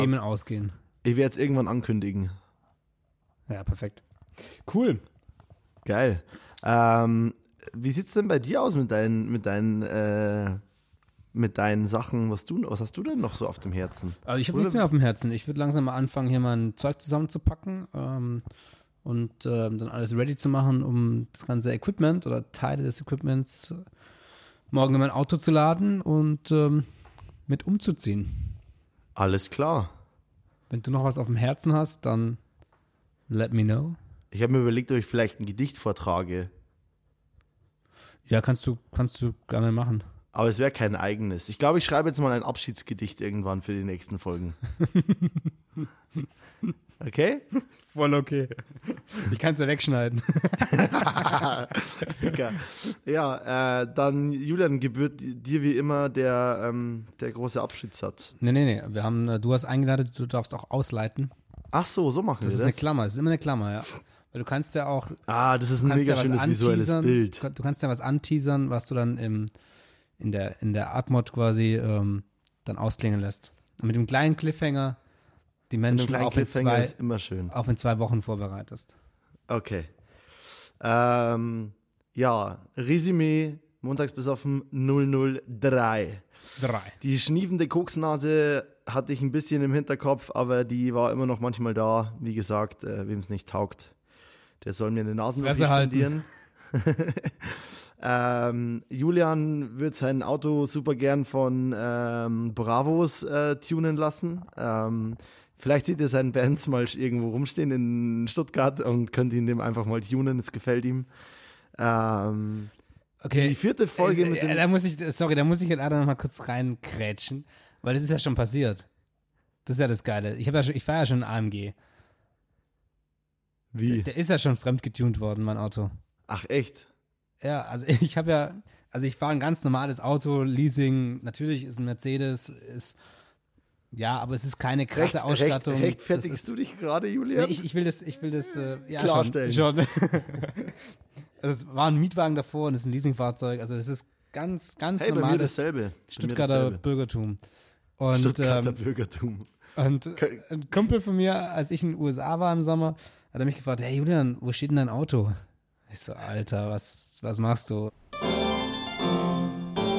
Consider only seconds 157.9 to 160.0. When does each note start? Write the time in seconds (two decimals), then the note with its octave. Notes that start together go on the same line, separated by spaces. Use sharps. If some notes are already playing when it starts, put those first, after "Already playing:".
158.13 D5
158.22 D2 C3 G3 D4 F5
158.32 G5
158.41 A5
158.51 C6
158.60 A5
158.74 A5
158.87 F5
159.00 C2 C3 F3 A5
159.76 A2 G3 D4 G5